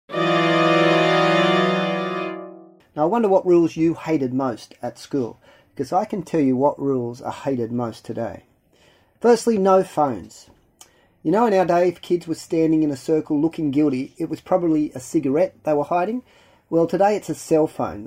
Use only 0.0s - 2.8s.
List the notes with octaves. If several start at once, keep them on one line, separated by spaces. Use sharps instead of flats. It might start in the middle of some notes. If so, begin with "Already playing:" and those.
E3 F#3 F4 D5 D#5